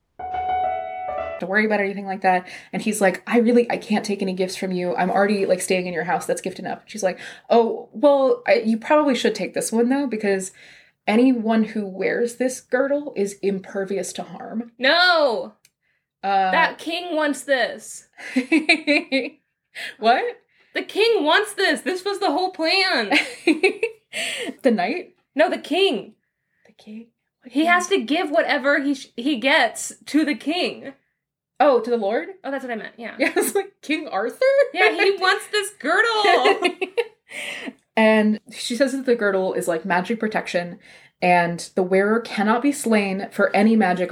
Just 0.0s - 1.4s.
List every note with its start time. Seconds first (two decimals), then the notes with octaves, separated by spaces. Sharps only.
0.19 F#5
0.34 F#5
0.49 F#5
0.63 E5
1.08 D5
1.18 E5